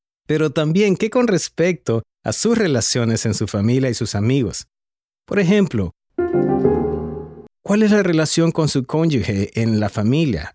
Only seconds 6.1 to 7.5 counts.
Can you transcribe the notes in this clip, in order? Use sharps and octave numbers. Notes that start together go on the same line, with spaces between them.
F4
D3 G3 C4 F4
G4
D#2 G#4